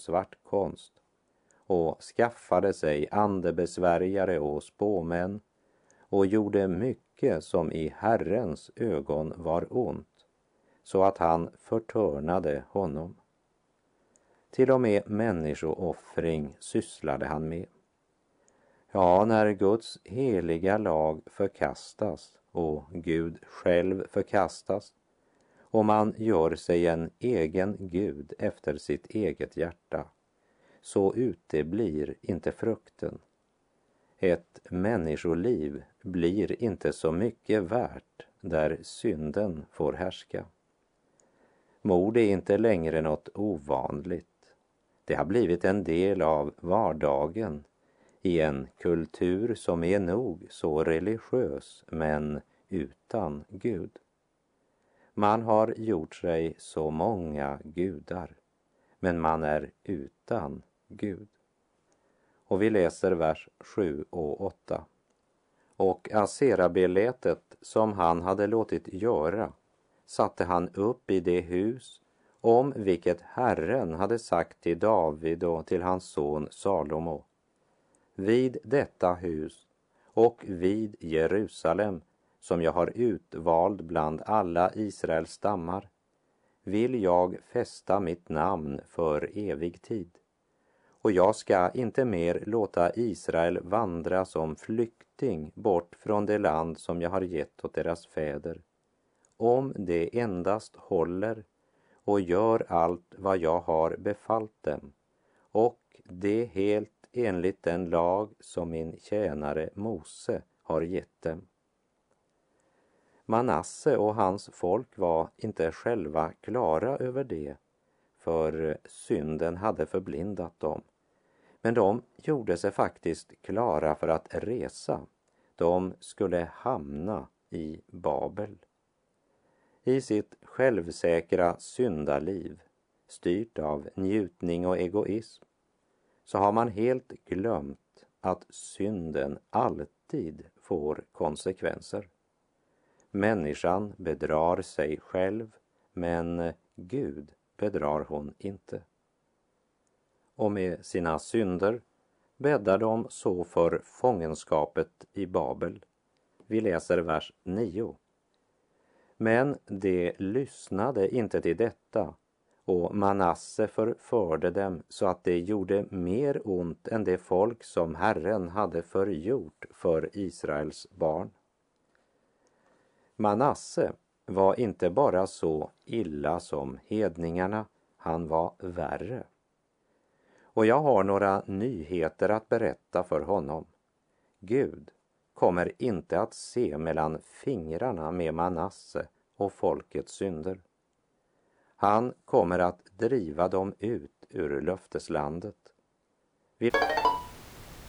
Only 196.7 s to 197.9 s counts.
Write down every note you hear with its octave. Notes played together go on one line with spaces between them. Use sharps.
C#5
G5
D#5
A5
B5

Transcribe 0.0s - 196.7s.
svartkonst och skaffade sig andebesvärjare och spåmän och gjorde mycket som i Herrens ögon var ont så att han förtörnade honom. Till och med människooffring sysslade han med. Ja, när Guds heliga lag förkastas och Gud själv förkastas och man gör sig en egen Gud efter sitt eget hjärta, så uteblir inte frukten. Ett människoliv blir inte så mycket värt där synden får härska. Mord är inte längre något ovanligt. Det har blivit en del av vardagen i en kultur som är nog så religiös men utan Gud. Man har gjort sig så många gudar, men man är utan Gud. Och vi läser vers 7 och 8. Och Aserabelätet som han hade låtit göra satte han upp i det hus om vilket Herren hade sagt till David och till hans son Salomo. Vid detta hus och vid Jerusalem som jag har utvald bland alla Israels stammar vill jag fästa mitt namn för evig tid. Och jag ska inte mer låta Israel vandra som flykting bort från det land som jag har gett åt deras fäder om de endast håller och gör allt vad jag har befallt dem och det helt enligt den lag som min tjänare Mose har gett dem. Manasse och hans folk var inte själva klara över det, för synden hade förblindat dem. Men de gjorde sig faktiskt klara för att resa. De skulle hamna i Babel i sitt självsäkra syndaliv, styrt av njutning och egoism, så har man helt glömt att synden alltid får konsekvenser. Människan bedrar sig själv, men Gud bedrar hon inte. och med sina synder bäddar de så för fångenskapet i Babel. Vi läser vers 9. Men de lyssnade inte till detta och Manasse förförde dem så att det gjorde mer ont än det folk som Herren hade förgjort för Israels barn. Manasse var inte bara så illa som hedningarna, han var värre. Och jag har några nyheter att berätta för honom. Gud kommer inte att se mellan fingrarna med Manasse och folkets synder. Han kommer att driva dem ut ur löfteslandet. Vi